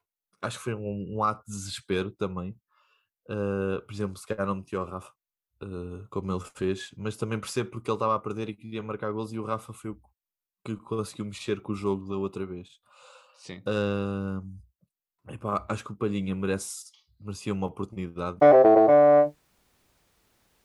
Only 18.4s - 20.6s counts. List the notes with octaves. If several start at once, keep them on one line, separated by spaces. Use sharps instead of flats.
D3
C3
A2
A2
D3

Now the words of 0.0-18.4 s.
acho que foi um, um ato de desespero também, uh, por exemplo, se calhar não metia o Rafa, uh, como ele fez, mas também percebo porque ele estava a perder e queria marcar gols e o Rafa foi o que conseguiu mexer com o jogo da outra vez. Sim. Uh, epá, acho que o Palhinha merece merecia uma oportunidade.